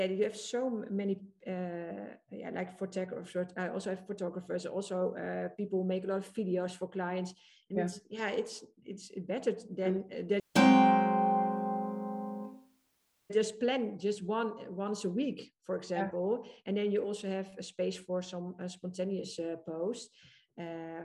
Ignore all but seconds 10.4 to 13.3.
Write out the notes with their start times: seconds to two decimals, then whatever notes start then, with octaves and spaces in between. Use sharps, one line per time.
10.55 F#3 G#3 C4 G5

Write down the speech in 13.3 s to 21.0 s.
just plan just one once a week, for example, yeah. and then you also have a space for some uh, spontaneous uh, posts, uh,